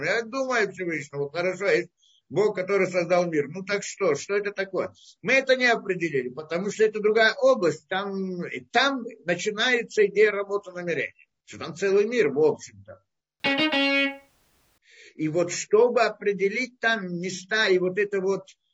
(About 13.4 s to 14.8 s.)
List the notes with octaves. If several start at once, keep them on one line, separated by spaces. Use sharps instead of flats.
C#4
D#4
C#4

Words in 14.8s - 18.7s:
И вот чтобы определить там места и вот это вот